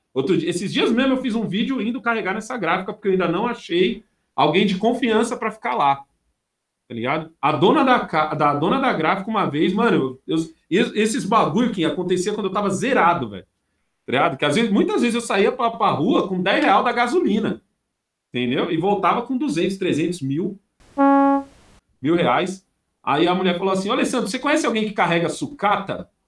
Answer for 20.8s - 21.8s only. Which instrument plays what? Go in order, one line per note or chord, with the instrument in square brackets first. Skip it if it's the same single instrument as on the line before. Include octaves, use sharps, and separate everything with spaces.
[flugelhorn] C#4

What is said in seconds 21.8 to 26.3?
mil reais. Aí a mulher falou assim: Alessandro, você conhece alguém que carrega sucata?